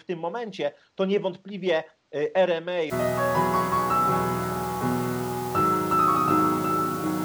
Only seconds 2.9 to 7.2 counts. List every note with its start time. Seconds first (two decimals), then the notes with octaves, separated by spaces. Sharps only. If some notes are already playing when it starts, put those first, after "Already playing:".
Already playing: E2 B2 F#3 E5
2.99 D#5
3.18 C#5
3.35 E2 B2 F#3 B5
3.54 C#6
3.72 C#6
3.90 E6
4.08 E2 B2 F#3
4.81 E2 B2 F#3
5.54 G#2 D#3 F#3 E6
5.91 E6
5.99 D#6
6.08 C#6
6.16 D#6
6.28 G#2 D#3 F#3 E6
6.64 E6
7.02 D#3 F#3